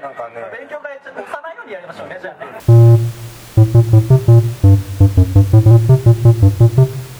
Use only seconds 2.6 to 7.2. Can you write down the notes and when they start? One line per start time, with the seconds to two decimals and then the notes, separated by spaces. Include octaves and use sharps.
2.68 A#2
3.57 A2
3.74 A#2
3.93 A2
4.10 C3
4.28 A#2
4.64 G2
5.00 G2
5.17 F#2
5.35 G2
5.53 A2
5.66 A2
5.71 A#2
5.89 C3
6.06 A#2
6.25 A#2
6.42 G2
6.60 A#2
6.78 C3